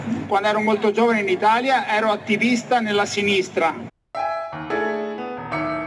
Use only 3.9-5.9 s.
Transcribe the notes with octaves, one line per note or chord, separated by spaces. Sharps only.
E5 G5 G#5
D#2
A3 D4 E4 G#4 A4
B3
D#1
D1 D#3 E5 D6 C#7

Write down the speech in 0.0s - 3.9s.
quando ero molto giovane in Italia ero attivista nella sinistra.